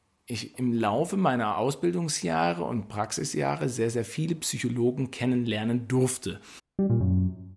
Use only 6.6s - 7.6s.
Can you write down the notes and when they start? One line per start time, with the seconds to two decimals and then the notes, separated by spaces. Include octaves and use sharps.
6.79 G3
6.90 A#2
7.01 F#2